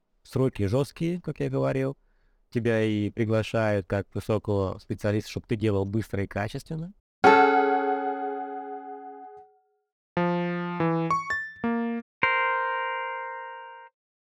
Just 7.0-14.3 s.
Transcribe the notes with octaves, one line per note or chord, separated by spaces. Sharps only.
C#4 G#4 A4 F#5 F6
F3
E3
C#6
A6
A#3
A#4 C5